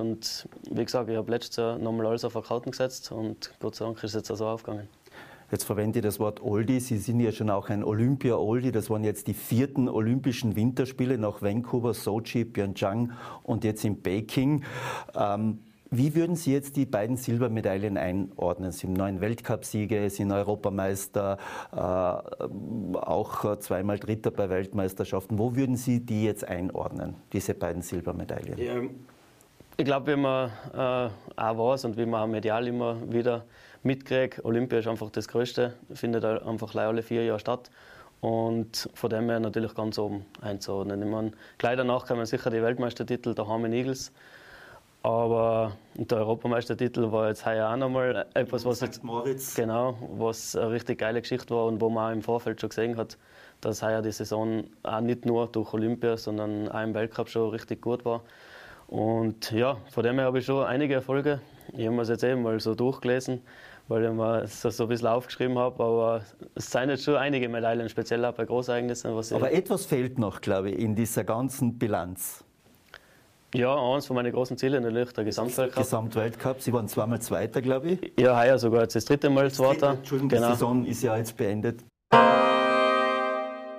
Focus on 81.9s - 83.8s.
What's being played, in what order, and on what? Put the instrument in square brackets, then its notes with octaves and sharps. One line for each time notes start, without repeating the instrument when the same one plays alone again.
[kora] A#3 C4 B4 [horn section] G4 C5 D#5